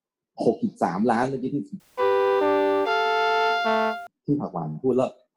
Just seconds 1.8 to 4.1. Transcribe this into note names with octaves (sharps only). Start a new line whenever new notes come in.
G4 B4
D4
A4 F5
A3